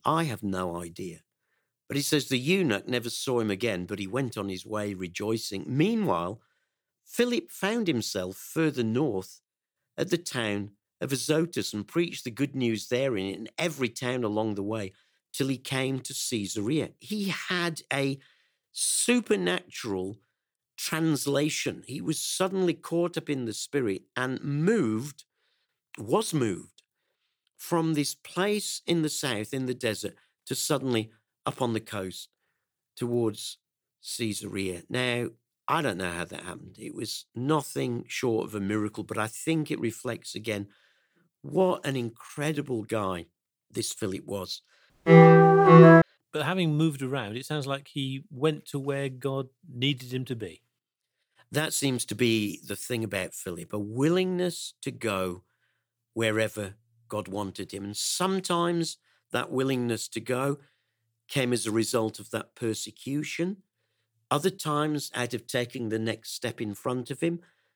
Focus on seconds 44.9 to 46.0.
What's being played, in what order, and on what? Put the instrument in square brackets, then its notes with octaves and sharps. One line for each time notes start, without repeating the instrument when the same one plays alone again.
[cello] E3 [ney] G4
[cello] E3 [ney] F#4
[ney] E4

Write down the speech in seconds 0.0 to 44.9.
I have no idea. But he says the eunuch never saw him again, but he went on his way rejoicing. Meanwhile, Philip found himself further north at the town of Azotus and preached the good news there in every town along the way till he came to Caesarea. He had a supernatural translation. He was suddenly caught up in the spirit and moved, was moved from this place in the south, in the desert, to suddenly up on the coast towards Caesarea. Now, I don't know how that happened. It was nothing short of a miracle, but I think it reflects again what an incredible guy this Philip was.